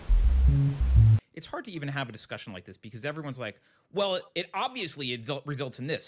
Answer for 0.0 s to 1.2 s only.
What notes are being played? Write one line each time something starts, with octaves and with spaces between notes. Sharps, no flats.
E1
C2
C#3
C2
A2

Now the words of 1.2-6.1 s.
it's hard to even have a discussion like this because everyone's like, well, it, it obviously it results in this.